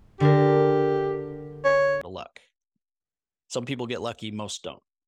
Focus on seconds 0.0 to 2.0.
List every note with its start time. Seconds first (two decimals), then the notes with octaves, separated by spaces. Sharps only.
0.20 D3 D4 G4 A#4
1.65 C#5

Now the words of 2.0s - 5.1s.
to luck. Some people get lucky, most don't.